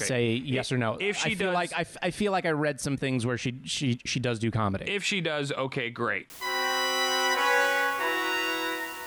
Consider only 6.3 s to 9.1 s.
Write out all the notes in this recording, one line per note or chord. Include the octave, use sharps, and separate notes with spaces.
C4 F#4 B5
C#4 B4 C#5
E4 F#4 B4 A#5